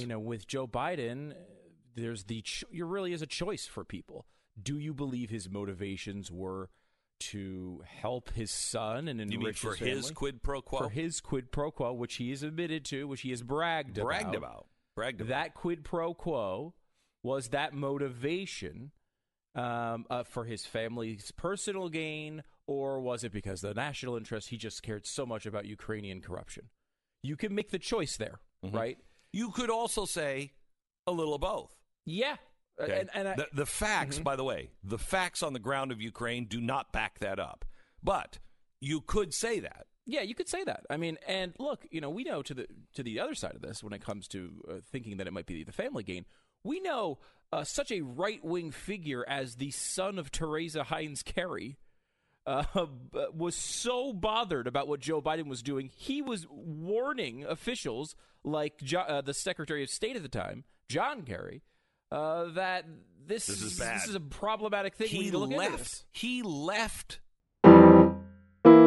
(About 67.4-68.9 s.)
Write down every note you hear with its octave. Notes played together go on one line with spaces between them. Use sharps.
F2 E3 G3 C4
E3 A#3 E4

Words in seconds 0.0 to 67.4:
You know, with Joe Biden, there's the ch- there really is a choice for people. Do you believe his motivations were to help his son and enrich You mean for his, his quid pro quo? for his quid pro quo, which he has admitted to, which he has bragged, bragged about. about. Bragged about. That quid pro quo was that motivation um, uh, for his family's personal gain, or was it because the national interest? He just cared so much about Ukrainian corruption. You can make the choice there, Mm-hmm. right? You could also say a little of both. Yeah. Okay? And, and I, the, the facts, by the way, the facts on the ground of Ukraine do not back that up. But you could say that. Yeah, you could say that. I mean, and look, you know, we know to the to the other side of this when it comes to uh, thinking that it might be the family gain. We know uh, such a right wing figure as the son of Teresa Heinz Kerry uh, was so bothered about what Joe Biden was doing, he was warning officials like jo- uh, the Secretary of State at the time, John Kerry, uh, that this, This is bad. This is a problematic thing. we He need to look into this. left. He left